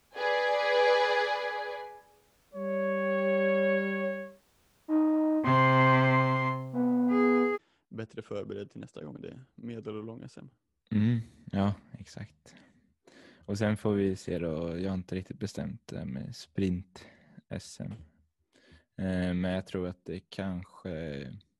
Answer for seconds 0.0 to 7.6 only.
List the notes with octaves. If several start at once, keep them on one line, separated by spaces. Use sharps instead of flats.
G#4 B4 D5 G#5
G3 C#5
D#4
C3 C6
B3
G#4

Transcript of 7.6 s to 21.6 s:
bättre förberedd till nästa gång det är medel och lång SM. Mm, ja, exakt. Och sen får vi se då, jag har inte riktigt bestämt det med sprint-SM. Eh, men jag tror att det kanske,